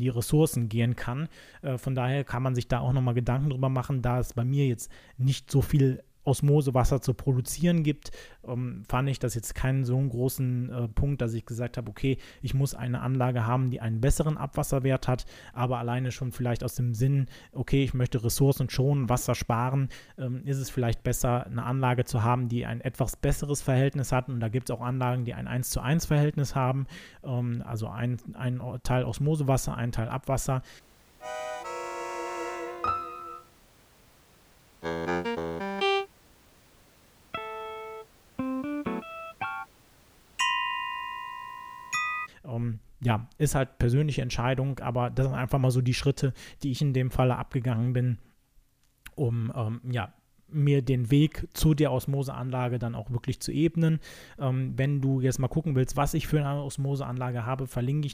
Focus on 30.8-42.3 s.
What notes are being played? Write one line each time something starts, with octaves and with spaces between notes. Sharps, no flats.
B4 D#5 F#5 G5
F4 A#4 B4 C#5 E5
D#6 E6
E2
F2
A#3
E2
G3
G4
A4 E5
C4
D4
F#3 A3 B3 E4 A4
E5
G5 A5 C#6 F6
B5 C6 A#6 B6 D#7 F7
D#6 B6 D#7